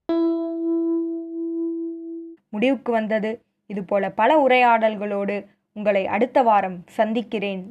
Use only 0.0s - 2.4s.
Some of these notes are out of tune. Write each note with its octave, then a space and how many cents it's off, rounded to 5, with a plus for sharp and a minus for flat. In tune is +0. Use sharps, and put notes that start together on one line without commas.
E4 +15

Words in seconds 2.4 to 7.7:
முடிவுக்கு வந்தது. இதுபோல பல உரையாடல்களோடு உங்களை அடுத்த வாரம் சந்திக்கிறேன்.